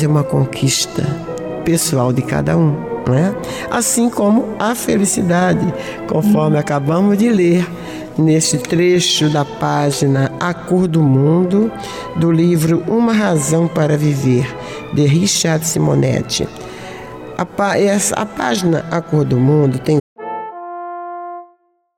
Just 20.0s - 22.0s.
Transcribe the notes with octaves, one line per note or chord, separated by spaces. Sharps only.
A2 F3 A#3 A4
F4